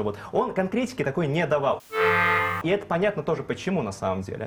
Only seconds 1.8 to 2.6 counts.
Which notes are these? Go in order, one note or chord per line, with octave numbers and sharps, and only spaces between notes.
G2 F3 A4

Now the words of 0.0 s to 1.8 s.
Вот он конкретики такой не давал.